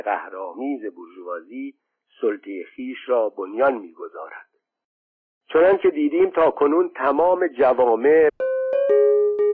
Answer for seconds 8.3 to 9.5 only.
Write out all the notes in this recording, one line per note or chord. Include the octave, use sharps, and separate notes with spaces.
C5
C#5
G#4
G#4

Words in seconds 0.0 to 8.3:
قهرآمیز بورژوازی سلطه خیش را بنیان می‌گذارد. چنان که دیدیم تا کنون تمام جوامع